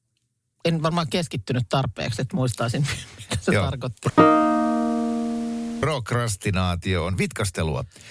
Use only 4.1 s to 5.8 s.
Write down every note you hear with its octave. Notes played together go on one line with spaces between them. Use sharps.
A#3 D#4